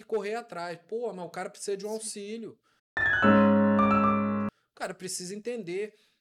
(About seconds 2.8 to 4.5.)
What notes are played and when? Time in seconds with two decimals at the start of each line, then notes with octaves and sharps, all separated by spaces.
2.97 A6
3.06 G#6
3.13 F#6
3.22 G#2 G#3 C#4 E6
3.79 D6
3.91 E6
4.04 D6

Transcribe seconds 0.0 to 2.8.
correr atrás. Pô, mas o cara precisa de um auxílio.